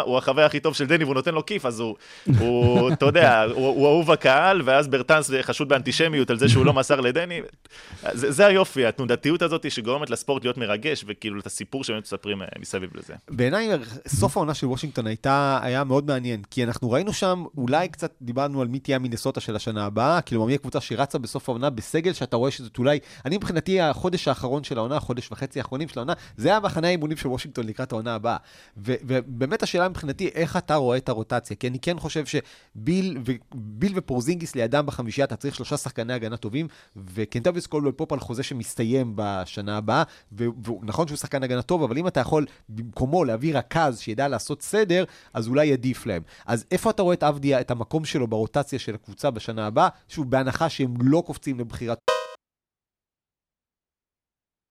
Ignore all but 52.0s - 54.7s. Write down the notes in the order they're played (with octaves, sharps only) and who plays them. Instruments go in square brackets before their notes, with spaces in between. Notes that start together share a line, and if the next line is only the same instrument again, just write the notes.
[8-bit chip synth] B4 C5 D#5